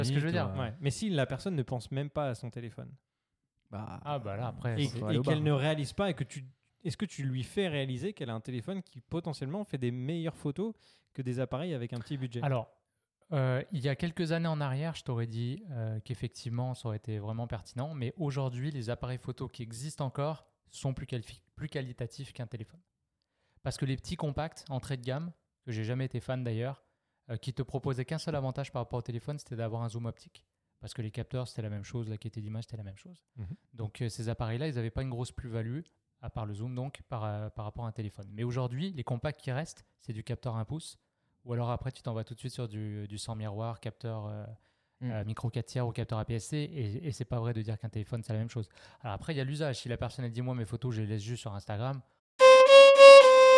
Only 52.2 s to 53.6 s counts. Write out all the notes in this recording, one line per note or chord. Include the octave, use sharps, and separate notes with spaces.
C5
C#5
C#5
C5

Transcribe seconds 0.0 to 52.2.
vois ce que je veux dire Ouais. Mais si la personne ne pense même pas à son téléphone bah, Ah bah là après. et, qu'elle ne réalise pas et que tu est-ce que tu lui fais réaliser qu'elle a un téléphone qui potentiellement fait des meilleures photos que des appareils avec un petit budget? Alors, euh, il y a quelques années en arrière, je t'aurais dit euh, qu'effectivement, ça aurait été vraiment pertinent. Mais aujourd'hui, les appareils photo qui existent encore sont plus, qualifi- plus qualitatifs qu'un téléphone. Parce que les petits compacts, entrée de gamme, que j'ai jamais été fan d'ailleurs, euh, qui te proposaient qu'un seul avantage par rapport au téléphone, c'était d'avoir un zoom optique. Parce que les capteurs, c'était la même chose, la qualité d'image, c'était la même chose. Mhm. Donc euh, ces appareils-là, ils n'avaient pas une grosse plus-value, à part le zoom, donc, par, euh, par rapport à un téléphone. Mais aujourd'hui, les compacts qui restent, c'est du capteur 1 pouce. Ou alors après, tu t'en vas tout de suite sur du, du sans miroir, capteur euh, Mm. euh, micro 4 tiers ou capteur APS-C. Et, et c'est pas vrai de dire qu'un téléphone, c'est la même chose. Alors après, il y a l'usage. Si la personne elle dit, moi, mes photos, je les laisse juste sur Instagram,